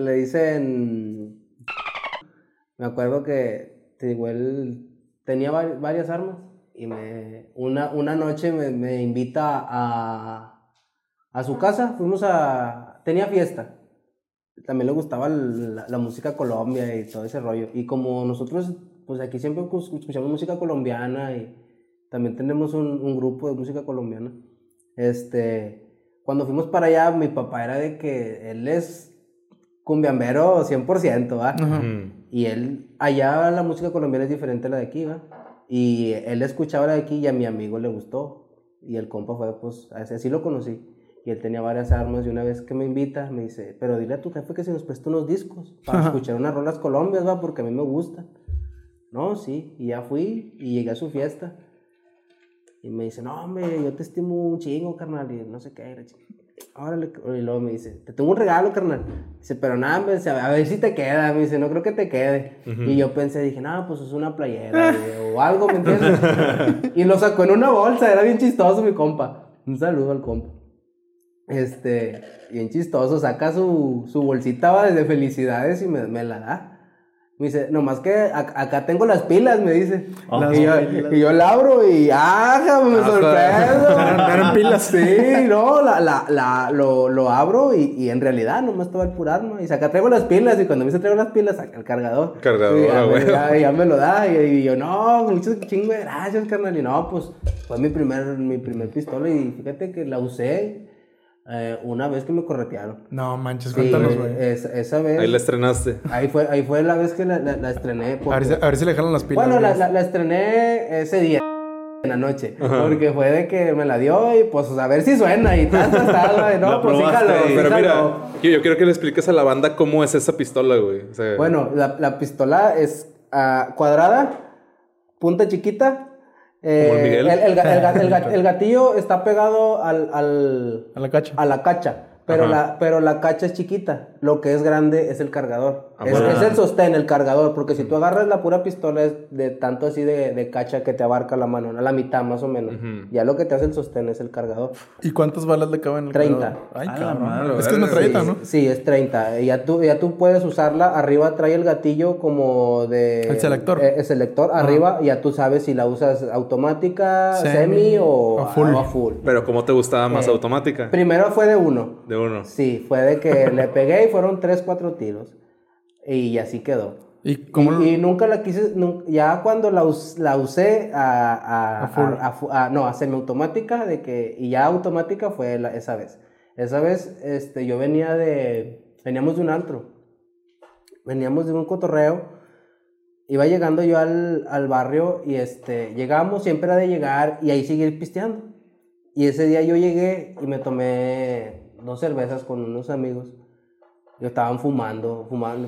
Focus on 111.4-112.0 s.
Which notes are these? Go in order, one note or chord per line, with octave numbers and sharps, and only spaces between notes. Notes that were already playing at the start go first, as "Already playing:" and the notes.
Already playing: D#4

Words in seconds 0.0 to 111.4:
le dicen. Me acuerdo que, te digo, él tenía vari- varias armas y me, una, una noche me, me invita a, a su casa. Fuimos a. Tenía fiesta. También le gustaba la, la música Colombia y todo ese rollo. Y como nosotros, pues aquí siempre escu- escuchamos música colombiana y también tenemos un, un grupo de música colombiana. Este, cuando fuimos para allá, mi papá era de que él es cumbiambero 100%, ¿va? Y él, allá la música colombiana es diferente a la de aquí, ¿va? Y él escuchaba la de aquí y a mi amigo le gustó. Y el compa fue, pues, así así lo conocí. Y él tenía varias armas y una vez que me invita, me dice, pero dile a tu jefe que se nos preste unos discos para Ajá. escuchar unas rolas colombias, ¿va? Porque a mí me gustan. No, sí. Y ya fui y llegué a su fiesta. Y me dice, no, hombre, yo te estimo un chingo, carnal. Y no sé qué. Órale, y luego me dice, te tengo un regalo, carnal. Dice, pero nada, me dice, a ver si te queda. Me dice, no creo que te quede. Y yo pensé, dije, no, pues es una playera o algo, ¿me entiendes? y lo sacó en una bolsa, era bien chistoso mi compa. Un saludo al compa. Este, bien chistoso, saca su, su bolsita va, de felicidades y me, me la da. Me dice, nomás que ac- acá tengo las pilas, me dice. Las y, yo, y yo la abro y ¡ajá! Me sorprendo. Eran- pilas. Sí, no, la, la, la, lo, lo abro y, y en realidad nomás estaba el arma. Y acá traigo las pilas y cuando me dice traigo las pilas, saca el cargador. Cargador, Y ya, ah, ya, ya me lo da. Y, y yo, no, muchas chingo de gracias, carnal. Y no, pues fue mi primer, mi primer pistola y fíjate que la usé eh, una vez que me corretearon. No manches, Sí, cuéntanos, güey. es- esa vez. Ahí la estrenaste. Ahí fue, ahí fue la vez que la, la, la estrené. A porque- ver, si, a ver si le jalan las pilas. bueno, la, la, la estrené ese día